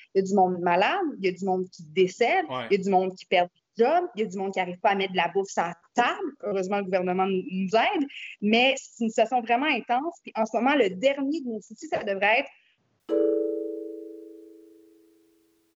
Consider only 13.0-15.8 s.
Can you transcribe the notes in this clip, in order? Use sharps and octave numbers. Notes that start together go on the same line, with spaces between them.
E4 G#4 A4 B4 D5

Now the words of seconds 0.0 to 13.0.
Il y a du monde malade, il y a du monde qui décède, il y a du monde qui perd du job, il y a du monde qui n'arrive pas à mettre de la bouffe sur la table. Heureusement, le gouvernement nous aide, mais c'est une situation vraiment intense. Puis en ce moment, le dernier de nos soucis, ça devrait être